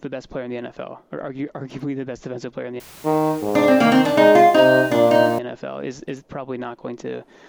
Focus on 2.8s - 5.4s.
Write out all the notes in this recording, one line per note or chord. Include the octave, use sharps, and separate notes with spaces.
D#3
G#2
D4
C4
D#3 A#3
C4
D4
G#3 D#4
F4
C3 D#4
A#2 D4
D#4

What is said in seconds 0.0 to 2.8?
the best player in the NFL or argue, arguably the best defensive player in the